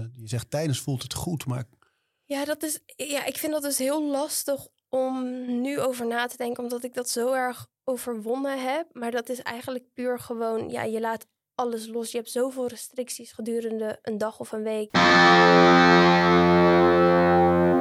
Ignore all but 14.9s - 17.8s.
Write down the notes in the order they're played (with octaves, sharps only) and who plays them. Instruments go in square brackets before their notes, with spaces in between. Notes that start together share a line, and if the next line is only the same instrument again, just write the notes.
[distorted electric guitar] F2 F3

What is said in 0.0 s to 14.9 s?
Je zegt tijdens voelt het goed, maar. Ja, dat is, ja, ik vind dat dus heel lastig om nu over na te denken, omdat ik dat zo erg overwonnen heb. Maar dat is eigenlijk puur gewoon, ja, je laat alles los. Je hebt zoveel restricties gedurende een dag of een week.